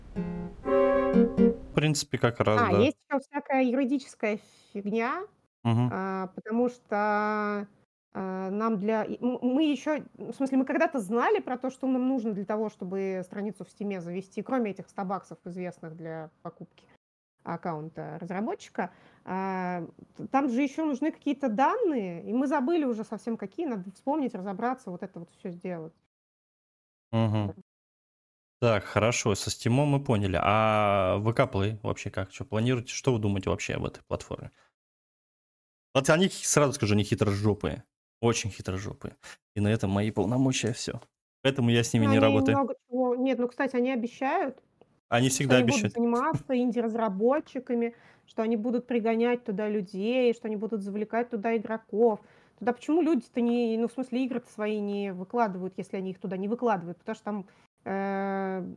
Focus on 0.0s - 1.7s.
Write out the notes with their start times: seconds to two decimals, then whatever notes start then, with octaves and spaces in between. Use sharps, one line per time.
0.16 F3 G#3
0.64 C4 G4 C#5
1.13 G3 A#3
1.37 G3 A#3